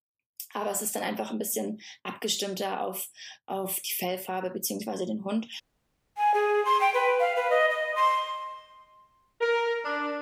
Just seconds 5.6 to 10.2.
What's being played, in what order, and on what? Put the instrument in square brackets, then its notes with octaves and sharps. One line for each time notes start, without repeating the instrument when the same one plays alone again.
[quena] G#5
G#4
C6
G5
B4
F5
B4
D#5
D#5
C6
[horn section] A#4
D4